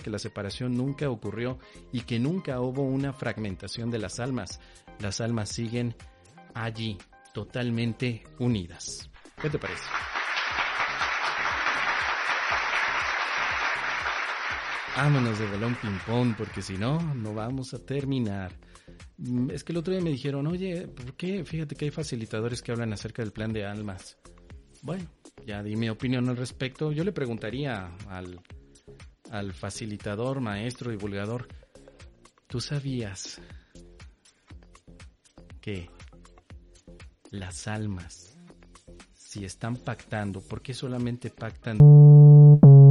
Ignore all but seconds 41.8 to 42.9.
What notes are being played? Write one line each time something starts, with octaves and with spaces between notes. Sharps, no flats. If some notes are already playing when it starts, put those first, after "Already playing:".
Already playing: D3
C#3